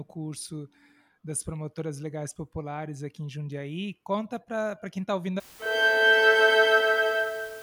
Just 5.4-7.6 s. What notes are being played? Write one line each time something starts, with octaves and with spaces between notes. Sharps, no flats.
A4 E5 G6